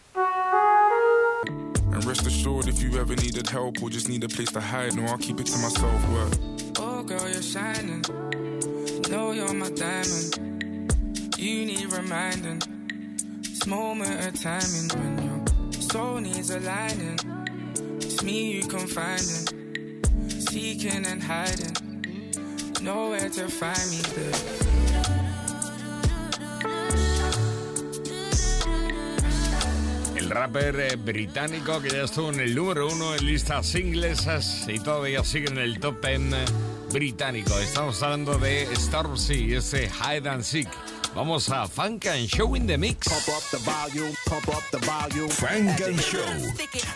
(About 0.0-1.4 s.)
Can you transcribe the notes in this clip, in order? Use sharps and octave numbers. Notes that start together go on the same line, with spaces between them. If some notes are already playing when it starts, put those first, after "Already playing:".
F#4
G#4
A#4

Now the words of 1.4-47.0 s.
And rest assured, if you ever needed help or just need a place to hide, no, I'll keep it to myself. Word. Oh, girl, you're shining. Know you're my diamond. You need reminding. This moment of timing when your soul needs aligning. It's me you confiding, seeking and hiding. Nowhere to find me there. Rapper eh, británico que ya estuvo en el número uno en listas inglesas y todavía sigue en el top ten eh, británico. Estamos hablando de Stormzy, ese Hide and Seek. Vamos a Funk and Show in the Mix. Pump up the volume, pump up the volume. Funk and Show.